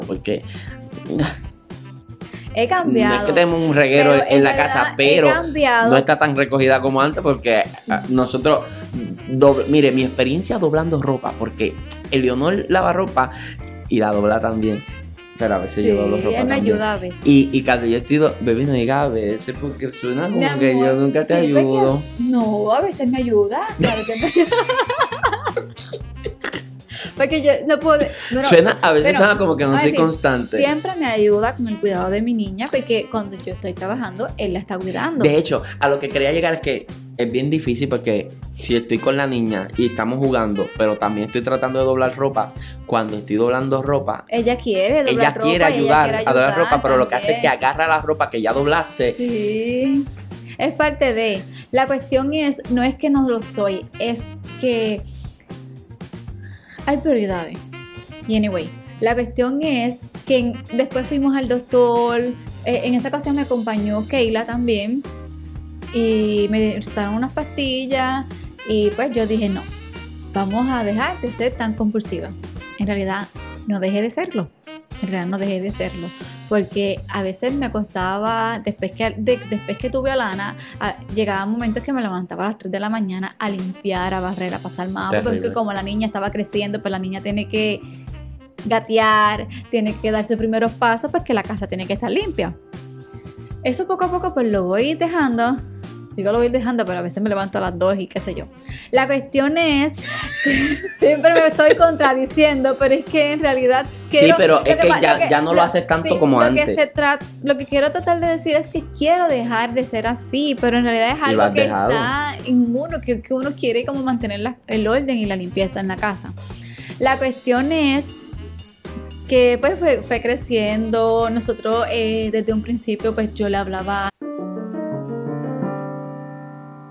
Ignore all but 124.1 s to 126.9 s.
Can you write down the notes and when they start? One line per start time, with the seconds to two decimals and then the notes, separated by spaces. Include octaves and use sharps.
124.21 D4
124.38 F#3
124.56 A3
124.74 D#4
124.92 C#3
125.08 A#3
125.26 D3
125.44 C4
125.62 G3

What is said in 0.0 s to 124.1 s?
porque He cambiado. no es que tenemos un reguero Pero en, la casa, pero cambiado. no está tan recogida como antes porque ah, nosotros, doble- mire, mi experiencia doblando ropa, porque Eleonor lava ropa y la dobla también. Pero a veces Sí, yo doblo ropa él me también. ayuda a veces. Y, y cuando yo estoy, do- bebé, no diga a veces porque suena como que yo nunca te ayudo. No, a veces me ayuda. Claro que me ayuda. Porque yo no puedo. suena, a veces pero, suena como que no soy decir, constante. Siempre me ayuda con el cuidado de mi niña, porque cuando yo estoy trabajando, él la está cuidando. De hecho, a lo que quería llegar es que es bien difícil porque si estoy con la niña y estamos jugando, pero también estoy tratando de doblar ropa, cuando estoy doblando ropa, ella quiere doblar ella ropa quiere ella ayudar quiere a doblar ayudar ropa, pero lo que hace es que agarra la ropa que ya doblaste. Sí, es parte de. La cuestión es, no es que no lo soy, es que hay prioridades. Y anyway, la cuestión es que después fuimos al doctor, eh, en esa ocasión me acompañó Keila también y me recetaron unas pastillas y pues yo dije no, vamos a dejar de ser tan compulsiva. En realidad no dejé de serlo, en realidad no dejé de serlo porque a veces me costaba, después que, de- después que tuve a Lana, a- llegaban momentos que me levantaba a las 3 de la mañana a limpiar, a barrer, a pasar Terrible. porque como la niña estaba creciendo, pues la niña tiene que gatear, tiene que dar sus primeros pasos, pues que la casa tiene que estar limpia. Eso poco a poco pues lo voy dejando. Digo lo voy dejando, pero a veces me levanto a las 2 y qué sé yo. La cuestión es, siempre me estoy contradiciendo, pero es que en realidad quiero- pero lo es que ya- lo ya no lo haces tanto sí, como lo antes. Que se lo que quiero tratar de decir es que quiero dejar de ser así, pero en realidad es lo algo que dejado. está en uno, que, que uno quiere como mantener la- el orden y la limpieza en la casa. La cuestión es que pues fue, fue creciendo. Nosotros eh, desde un principio pues yo le hablaba